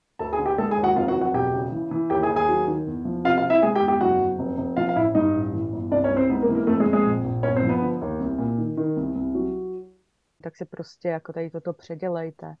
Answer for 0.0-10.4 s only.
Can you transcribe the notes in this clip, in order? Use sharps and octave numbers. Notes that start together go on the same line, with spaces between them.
D2 A4 A5
G#4 G#5
D3
G4 G5
G#3 A4 A5
G#4 G#5
D#2
F#4 F#5
F1 F4 F5
F#4 F#5
F#3
F#4 F#5
E1 G4 G5
C#3
E3
E3
D#2 G4 G5
G#4 G#5
D#2
G#4 G#5
F#3
D#3
E2
F3
C3 F4 F5
F4 F5
C3
E4 E5
G#3 G#4 G#5
G4 G5
E2
G4 G5
F#1 F#4 F#5
F#1
F1
F1
F3 F4 F5
F5
A1 E4 E5
G2 D#4 D#5
A1
E3
G1
C2 D4 D5
C#4 C#5
C2
C4 C5
G#2 B3 B4
A#3 A#4
E3
A#3 A#4
F2 A3 A4
G#3 G#4
F2
G#3 G#4
A#1
A#1
G1 C#4 C#5
C4 C5
F3
B3 B4
D3
D#2
C2
A#2
D#3
D#3
C2
C2
F#3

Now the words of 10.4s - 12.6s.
tak se prostě jako tady toto předělejte